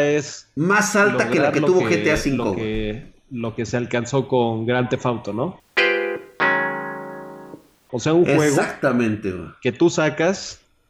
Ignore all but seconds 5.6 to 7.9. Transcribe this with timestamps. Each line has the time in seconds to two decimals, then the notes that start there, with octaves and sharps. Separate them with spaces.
5.77 G#3 F4 G4 B4 C5 G5
6.40 D#3 F#3 G#3 C#4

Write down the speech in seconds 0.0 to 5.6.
es más alta que la que tuvo GTA V. Lo que, se alcanzó con Grand Theft Auto, ¿no?